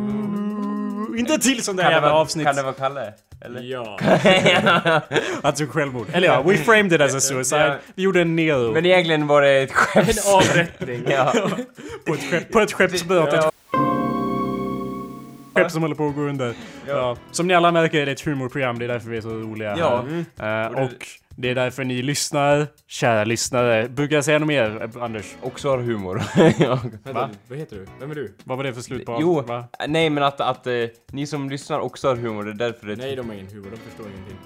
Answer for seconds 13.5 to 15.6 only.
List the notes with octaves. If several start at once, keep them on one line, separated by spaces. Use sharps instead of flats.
C2 C#3 A#3 D4 C5 C#6